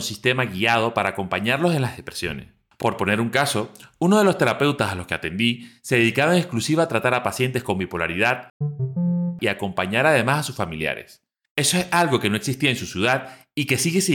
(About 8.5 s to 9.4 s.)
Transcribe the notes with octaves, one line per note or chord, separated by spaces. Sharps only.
D3
C3
F3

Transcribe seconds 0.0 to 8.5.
sistema guiado para acompañarlos en las depresiones. Por poner un caso, uno de los terapeutas a los que atendí se dedicaba en exclusiva a tratar a pacientes con bipolaridad